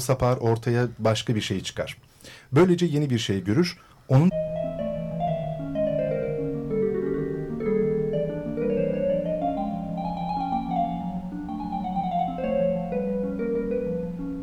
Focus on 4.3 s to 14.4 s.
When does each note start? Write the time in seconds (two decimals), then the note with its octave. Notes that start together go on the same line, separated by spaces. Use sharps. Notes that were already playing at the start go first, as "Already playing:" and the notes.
4.31 E3 D#5
4.48 E3
4.56 E5
4.64 C4
4.79 A3 D5
4.96 E3
5.11 E3
5.20 F5
5.27 D#3 E5
5.43 D#3
5.59 C#4
5.75 G#3 D#5
5.87 D#3 D5
5.99 C5
6.06 D#3 A#4
6.23 D3 A#4
6.38 C#4
6.54 A#3
6.70 G3 A4
6.82 D3 G4
6.94 F#4
7.02 C#4 G4
7.14 F#4
7.18 D#3 G4
7.34 D#3
7.50 A#3
7.60 A4
7.66 G3 G#4
7.82 D#3
7.98 D#3
8.13 E3 D5
8.29 D4
8.46 A#3
8.57 A#4
8.62 G3 B4
8.70 C#5
8.77 E3 C5
8.93 D4 C#5
9.09 F3 D5
9.25 F3 D#5
9.41 C#4 F5
9.57 G#3 G5
9.73 F3
9.89 F3
9.97 G5
10.04 F3 G#5
10.17 F3 G5
10.29 G#5
10.37 C#4 G5
10.52 A#3 G5
10.68 F3 F#5
10.76 F5
10.84 F3
11.01 F#3
11.16 F#3
11.32 D4
11.49 A3 G5
11.60 F#3 G#5
11.72 G5
11.80 F#3 F#5
11.96 F3 G5
12.03 F#5
12.11 F3 F5
12.19 F#5
12.28 C4
12.38 C5
12.43 A3 C#5
12.60 F3
12.76 F3
12.92 G3 B4
13.07 G3
13.23 C#4
13.39 A#3 A#4
13.55 G3 A#4
13.71 G3 B4
13.87 F3
14.03 F3
14.19 C#4